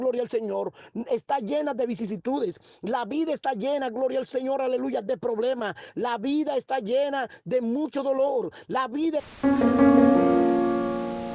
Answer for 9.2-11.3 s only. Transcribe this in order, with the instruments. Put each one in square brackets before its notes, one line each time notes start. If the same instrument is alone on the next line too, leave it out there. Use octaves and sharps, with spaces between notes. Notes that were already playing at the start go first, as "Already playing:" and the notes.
[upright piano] C#4
A#3
C#4
A#3
F3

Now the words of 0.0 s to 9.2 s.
gloria al Señor, está llena de vicisitudes la vida está llena, gloria al Señor, aleluya, de problemas. La vida está llena de mucho dolor. La vida